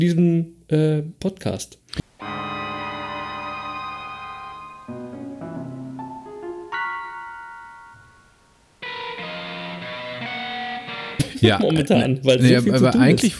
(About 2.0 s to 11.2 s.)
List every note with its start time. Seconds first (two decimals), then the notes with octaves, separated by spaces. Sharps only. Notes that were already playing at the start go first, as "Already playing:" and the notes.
2.22 D2 G#2 D4 G5 B5 C6 D#6
4.88 B2
5.13 C#4
5.41 E3
5.56 C3
5.99 A5
6.26 G#4
6.43 F4
6.72 A#5 C#6 F6 F#6 B6
8.84 A#4 B4
9.19 F3 D#5
9.82 B2
10.22 A#3 F#5
10.88 G3 A#3